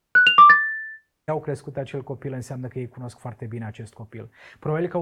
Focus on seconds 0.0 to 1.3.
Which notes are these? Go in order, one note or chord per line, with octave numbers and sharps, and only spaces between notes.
F#6
F7
D6
A6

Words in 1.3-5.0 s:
au crescut acel copil, înseamnă că ei cunosc foarte bine acest copil. Probabil că au